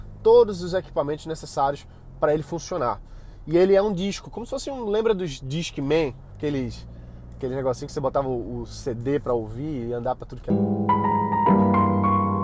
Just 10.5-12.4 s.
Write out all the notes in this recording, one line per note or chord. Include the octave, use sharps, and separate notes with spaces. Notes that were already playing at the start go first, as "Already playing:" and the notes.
Already playing: G#2 E3 G3
B5
A#5
A#5
G2 E3 G3 A#3 B5
C6
C#6